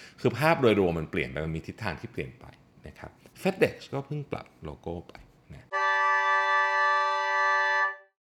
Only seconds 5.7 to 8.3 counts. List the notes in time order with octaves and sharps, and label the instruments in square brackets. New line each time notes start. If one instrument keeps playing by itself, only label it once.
[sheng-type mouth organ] G4 D5 A5 B5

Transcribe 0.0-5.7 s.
คือภาพโดยรวมมันเปลี่ยนไปมันมีทิศทางที่เปลี่ยนไปนะครับ FedEx ก็เพิ่งปรับโลโก้ไป